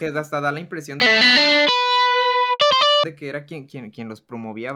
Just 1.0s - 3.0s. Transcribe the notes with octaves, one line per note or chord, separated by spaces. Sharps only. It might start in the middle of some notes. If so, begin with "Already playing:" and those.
B3
A3
B3
D4
B4
D5
C5
D5